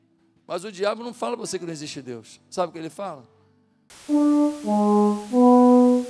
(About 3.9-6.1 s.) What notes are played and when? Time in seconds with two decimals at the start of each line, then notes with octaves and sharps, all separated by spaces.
4.10 D4
4.65 G#3
5.33 B3